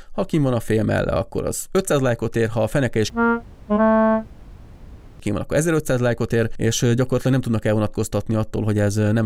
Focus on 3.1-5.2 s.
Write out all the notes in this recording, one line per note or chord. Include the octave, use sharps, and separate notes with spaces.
A#3
G#3
A3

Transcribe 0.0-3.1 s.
ha kim van a fél melle, akkor az 500 lájkot ér, ha a feneke is